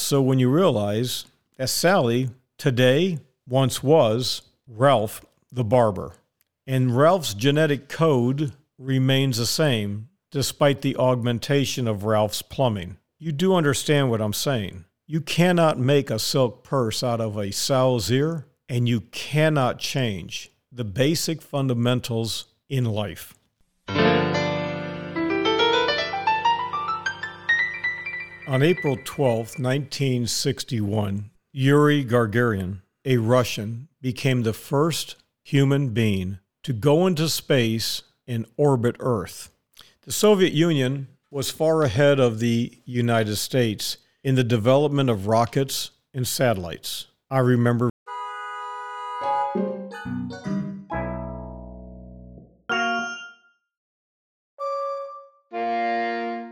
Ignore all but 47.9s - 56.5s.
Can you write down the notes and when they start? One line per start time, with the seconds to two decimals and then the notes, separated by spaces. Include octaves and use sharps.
48.07 G#4 B4
49.21 C#5 G#5
49.55 G3 C5
49.91 A#4 G#5 A5 D#6 F#6
50.05 F#2 B2
50.30 A#4 C#5 F#5
50.44 F2 D3 D#3 G3 D#5 B5
50.90 B1 E4 G#5
52.69 A#3 F#4 F5 F6 F7
54.60 C#5 D6
55.53 A#3 F4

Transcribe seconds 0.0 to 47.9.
so when you realize that Sally today once was Ralph the barber. And Ralph's genetic code remains the same despite the augmentation of Ralph's plumbing. You do understand what I'm saying. You cannot make a silk purse out of a sow's ear, and you cannot change the basic fundamentals in life. On April 12, 1961, Yuri Gagarin, a Russian, became the first human being to go into space and orbit Earth. The Soviet Union was far ahead of the United States in the development of rockets and satellites. I remember